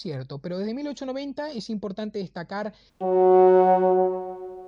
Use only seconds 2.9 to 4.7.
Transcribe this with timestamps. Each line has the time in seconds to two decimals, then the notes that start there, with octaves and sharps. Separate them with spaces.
3.02 F#3 F#4